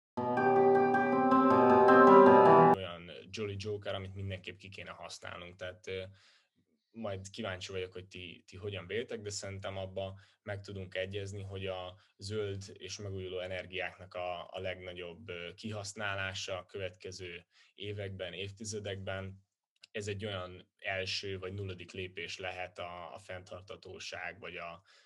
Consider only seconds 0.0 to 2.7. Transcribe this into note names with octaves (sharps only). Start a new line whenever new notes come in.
B2
G4
G4
G4
G4
C4
C4
B2
B2
C4
G3
B2
E3